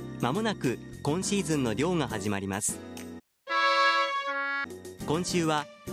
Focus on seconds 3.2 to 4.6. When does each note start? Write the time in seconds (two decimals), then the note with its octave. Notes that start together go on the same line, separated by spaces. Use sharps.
3.50 E4 C#5
4.28 C#4